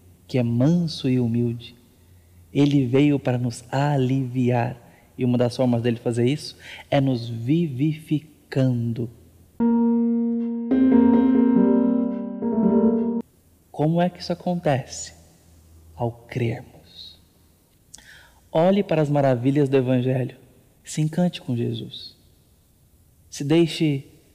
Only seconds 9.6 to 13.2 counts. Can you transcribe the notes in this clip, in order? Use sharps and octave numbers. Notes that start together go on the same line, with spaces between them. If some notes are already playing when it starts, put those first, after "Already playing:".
Already playing: A#3
C4
A#3
C4
A#3
G3
A#3
A3
G3
A#3
A3
A#3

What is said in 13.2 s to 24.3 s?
Como é que isso acontece? Ao crermos. Olhe para as maravilhas do Evangelho. Se encante com Jesus. Se deixe